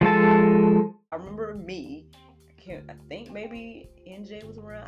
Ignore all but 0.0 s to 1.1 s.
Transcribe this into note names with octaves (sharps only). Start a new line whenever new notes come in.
F3 G#3 A4 A5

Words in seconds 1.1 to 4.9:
I remember me. I can't. I think maybe NJ was around.